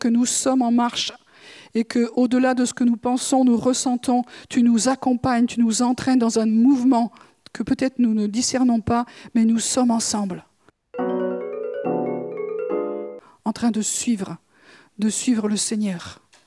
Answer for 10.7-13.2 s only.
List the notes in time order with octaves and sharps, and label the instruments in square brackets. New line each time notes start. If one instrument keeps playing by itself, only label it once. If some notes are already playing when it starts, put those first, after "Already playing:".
[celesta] B4
[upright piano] F#3 B3 F#4 [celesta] C#5
[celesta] D5
C#5
B4
G#4
A4
B4
C#5
[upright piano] C#3 F3 B3 D4 F#4 [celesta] B4
[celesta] G#4
A4
G#4
A4
B4
[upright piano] G#3 D4 F4 G#4 [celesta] B4